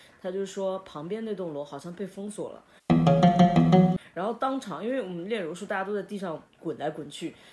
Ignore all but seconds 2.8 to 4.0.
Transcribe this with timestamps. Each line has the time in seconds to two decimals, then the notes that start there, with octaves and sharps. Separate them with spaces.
2.90 E2
3.07 C#3
3.23 F3
3.39 F3
3.56 E2
3.73 F#3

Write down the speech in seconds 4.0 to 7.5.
然后当场，因为我们练柔术，大家都在地上滚来滚去，